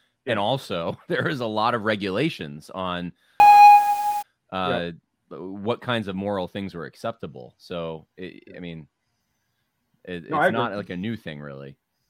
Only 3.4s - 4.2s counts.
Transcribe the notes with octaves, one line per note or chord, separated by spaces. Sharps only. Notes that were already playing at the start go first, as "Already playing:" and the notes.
Already playing: G#5